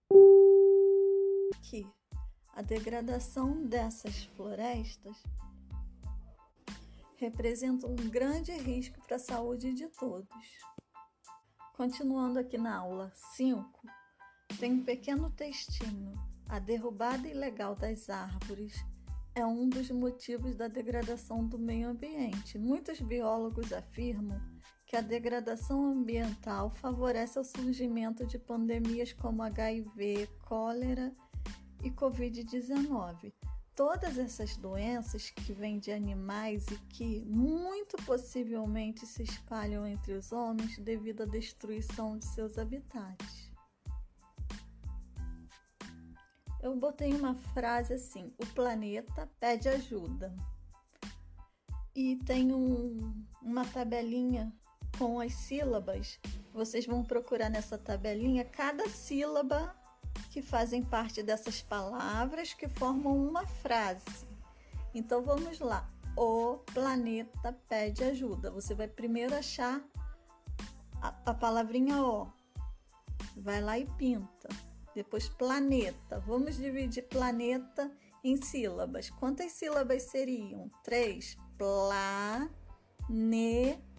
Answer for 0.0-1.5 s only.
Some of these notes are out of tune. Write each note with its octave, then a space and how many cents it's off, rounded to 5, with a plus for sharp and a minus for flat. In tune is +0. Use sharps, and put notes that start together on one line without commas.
G4 +0